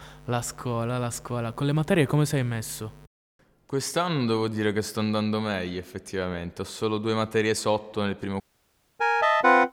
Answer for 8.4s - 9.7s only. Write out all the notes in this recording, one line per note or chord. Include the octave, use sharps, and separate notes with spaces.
A#4 G#5
D#5 E5 A5
C4 F4 B4 F#5